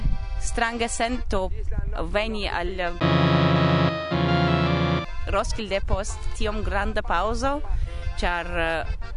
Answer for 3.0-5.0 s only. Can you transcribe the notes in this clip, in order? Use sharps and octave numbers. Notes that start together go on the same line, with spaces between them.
F2 C#3 E3 D#5
D#5
E2 C#3 F3
F5
E5
D5